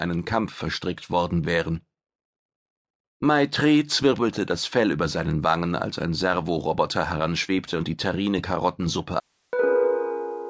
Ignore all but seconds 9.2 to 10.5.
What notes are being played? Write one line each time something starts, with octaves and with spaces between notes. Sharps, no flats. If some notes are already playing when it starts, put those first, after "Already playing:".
B4
C#4 F4 G#4 A#4